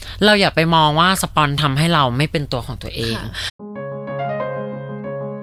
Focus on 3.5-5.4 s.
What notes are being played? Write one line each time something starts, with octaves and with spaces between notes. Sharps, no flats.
G#3
C#3 C#5
G#3
C#3 C#5
F5
G#3
D#5
C#3 C5
G#3
C#3
G#3
C#3 C#5
G#3